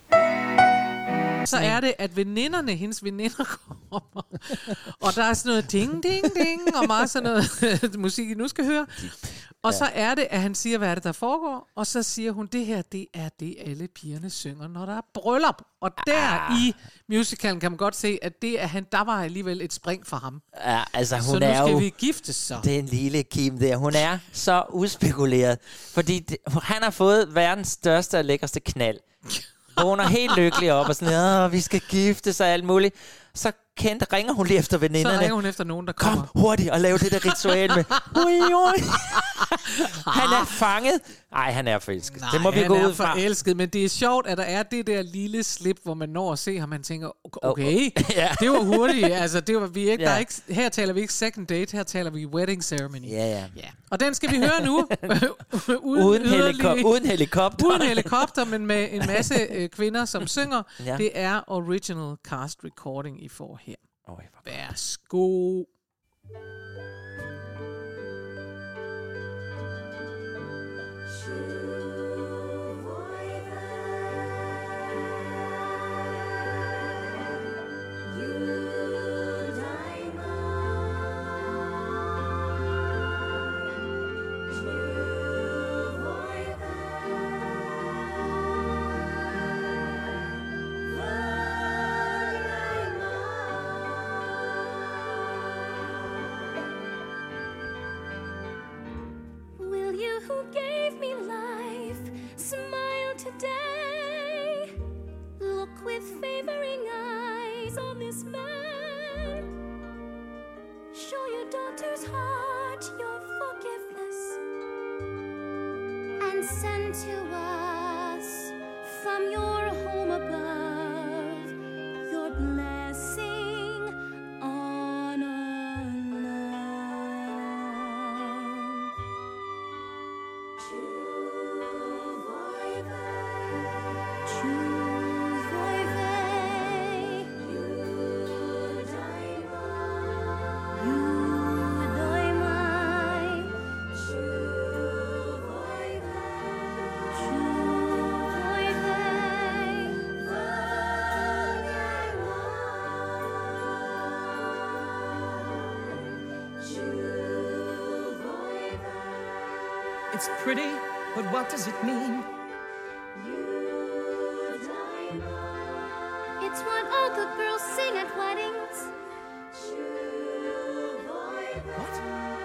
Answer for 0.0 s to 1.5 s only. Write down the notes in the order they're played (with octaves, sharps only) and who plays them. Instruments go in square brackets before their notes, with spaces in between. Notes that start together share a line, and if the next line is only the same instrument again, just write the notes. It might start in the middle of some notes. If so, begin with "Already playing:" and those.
[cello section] B2 G#3 B3 D#4 F#4 [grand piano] E5
[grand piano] F#5
[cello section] E3 G3 B3 D#4